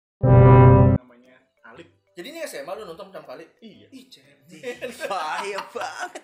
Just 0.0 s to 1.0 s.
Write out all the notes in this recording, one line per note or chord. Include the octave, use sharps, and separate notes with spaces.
F#1 B2 G3 C4